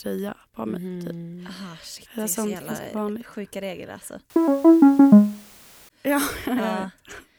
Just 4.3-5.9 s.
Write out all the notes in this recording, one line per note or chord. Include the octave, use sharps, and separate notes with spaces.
E4
C#4
E4
C#4
C#4
G#3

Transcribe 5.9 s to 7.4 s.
Ja. Ja.